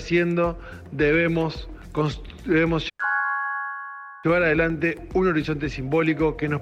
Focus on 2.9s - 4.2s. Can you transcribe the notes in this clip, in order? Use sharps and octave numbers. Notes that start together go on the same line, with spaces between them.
G#5 C6 C#6 F6 F#6 G#6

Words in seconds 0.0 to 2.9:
siendo debemos debemos